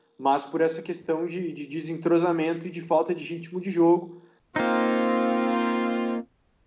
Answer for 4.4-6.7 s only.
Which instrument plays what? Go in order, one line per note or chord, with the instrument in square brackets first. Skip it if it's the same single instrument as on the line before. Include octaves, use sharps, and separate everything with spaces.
[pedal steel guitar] A#3 D#4 [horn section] C4 F4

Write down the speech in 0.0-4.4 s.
mas por essa questão de, de desentrosamento e de falta de ritmo de jogo,